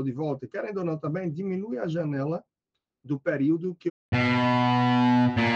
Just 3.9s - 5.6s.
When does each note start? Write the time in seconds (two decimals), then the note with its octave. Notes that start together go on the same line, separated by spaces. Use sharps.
4.13 B2
5.37 A#2